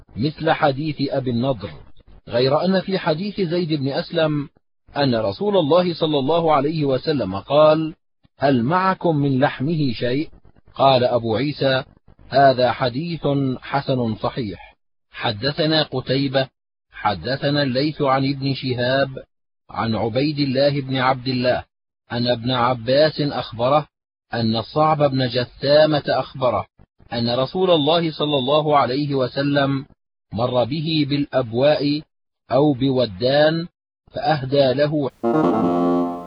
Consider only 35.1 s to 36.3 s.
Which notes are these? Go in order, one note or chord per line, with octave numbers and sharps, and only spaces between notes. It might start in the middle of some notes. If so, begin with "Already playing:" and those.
A#2
D#3
F2
A2
F2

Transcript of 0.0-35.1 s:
مثل حديث أبي النضر غير أن في حديث زيد بن أسلم أن رسول الله صلى الله عليه وسلم قال هل معكم من لحمه شيء؟ قال أبو عيسى هذا حديث حسن صحيح. حدثنا قتيبة حدثنا الليث عن ابن شهاب عن عبيد الله بن عبد الله أن ابن عباس أخبره أن الصعب بن جثامة أخبره أن رسول الله صلى الله عليه وسلم مر به بالأبواء أو بودان فأهدى له